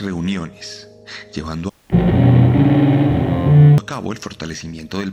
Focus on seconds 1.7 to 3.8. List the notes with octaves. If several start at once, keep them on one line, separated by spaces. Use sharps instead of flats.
A#1 A2 F3 F#3
F2 B2 G3 C#4
A#2 C#3 C#4 D4
E2 C3
F2
D3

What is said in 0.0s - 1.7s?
reuniones, llevando